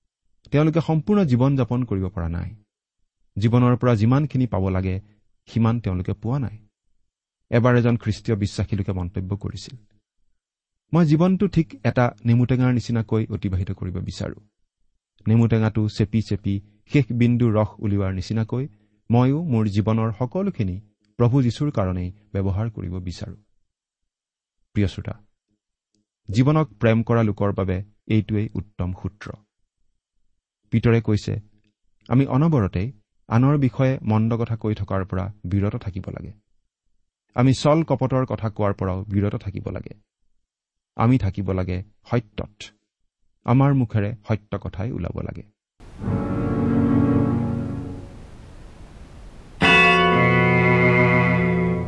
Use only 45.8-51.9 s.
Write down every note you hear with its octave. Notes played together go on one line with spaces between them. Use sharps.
G1 F#2 A#2 D3 A#3 C#4
F2 B3 F#4 F5
B2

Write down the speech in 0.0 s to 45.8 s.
তেওঁলোকে সম্পূৰ্ণ জীৱন যাপন কৰিব পৰা নাই। জীৱনৰ পৰা যিমানখিনি পাব লাগে সিমান তেওঁলোকে পোৱা নাই। এবাৰ এজন খ্ৰীষ্টীয় বিশ্বাসী লোকে মন্তব্য কৰিছিল মই জীৱনটো ঠিক এটা নেমুটেঙাৰ নিচিনাকৈ অতিবাহিত কৰিব বিচাৰো। নেমুটেঙাটো চেপি চেপি শেষ বিন্দু ৰস উলিওৱাৰ নিচিনাকৈ ময়ো মোৰ জীৱনৰ সকলোখিনি প্ৰভু যীশুৰ কাৰণেই ব্যৱহাৰ কৰিব বিচাৰো। প্ৰিয় শ্ৰোতা জীৱনক প্ৰেম কৰা লোকৰ বাবে এইটোৱেই উত্তম সূত্ৰ। পিতৰে কৈছে আমি অনবৰতেই আনৰ বিষয়ে মন্দ কথা কৈ থকাৰ পৰা বিৰত থাকিব লাগে। আমি চল কপটৰ কথা কোৱাৰ পৰাও বিৰত থাকিব লাগে। আমি থাকিব লাগে সত্যত। আমাৰ মুখেৰে সত্য কথাই ওলাব লাগে।